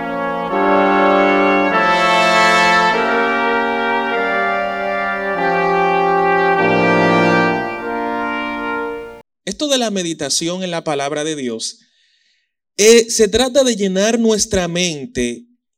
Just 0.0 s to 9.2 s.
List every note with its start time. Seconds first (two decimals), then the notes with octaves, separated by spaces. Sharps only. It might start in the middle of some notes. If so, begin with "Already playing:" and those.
Already playing: F3 A#3 C#4
0.49 G3 D4 F4 A4 C#5
1.70 F3 A3 E4 A4 C#5
2.91 A#3 C#4 G4 A#4
4.12 G3 C#4 G4 D5 F5
5.35 F3 C#4 G4
6.56 A2 F3 A#3 D4 G4
7.78 A#3 D4 F4 A#4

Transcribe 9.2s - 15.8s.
esto de la meditación en la palabra de Dios eh, se trata de llenar nuestra mente